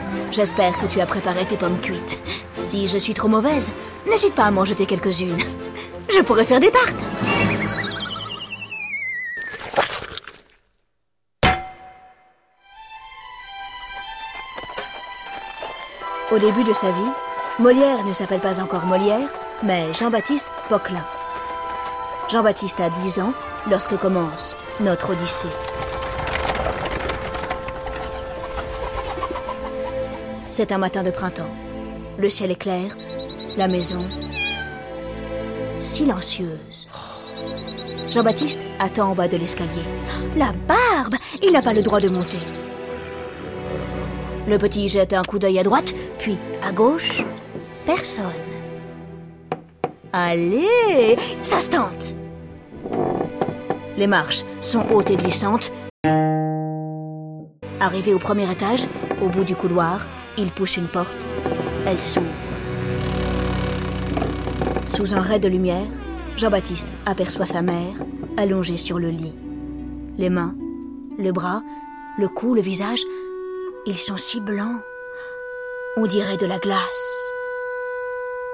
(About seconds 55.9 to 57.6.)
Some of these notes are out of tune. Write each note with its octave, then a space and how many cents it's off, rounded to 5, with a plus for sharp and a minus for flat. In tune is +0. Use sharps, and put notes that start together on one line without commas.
D#3 +5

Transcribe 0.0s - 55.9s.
J'espère que tu as préparé tes pommes cuites. Si je suis trop mauvaise, n'hésite pas à m'en jeter quelques-unes. Je pourrais faire des tartes. Au début de sa vie, Molière ne s'appelle pas encore Molière, mais Jean-Baptiste Poquelin. Jean-Baptiste a 10 ans lorsque commence notre Odyssée. C'est un matin de printemps. Le ciel est clair, la maison silencieuse. Jean-Baptiste attend en bas de l'escalier. La barbe Il n'a pas le droit de monter. Le petit jette un coup d'œil à droite, puis à gauche. Personne. Allez Ça se tente Les marches sont hautes et glissantes.